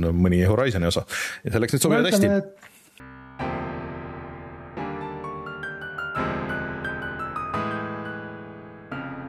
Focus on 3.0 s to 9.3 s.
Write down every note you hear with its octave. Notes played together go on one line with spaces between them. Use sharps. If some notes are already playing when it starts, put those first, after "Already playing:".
Already playing: C2
E1 D2 C3 F3 A#3 G5
D#2 D3 G3 A#3 D4 G#5
A5
C#6
F6
G6
F#6
F6
E1 D2 C3 F3 G#3 E6
F#6
G6
F#6
E6
D#6
A2 E3 G#3 D#6
G6
F#6
F1 F2 C#3 F6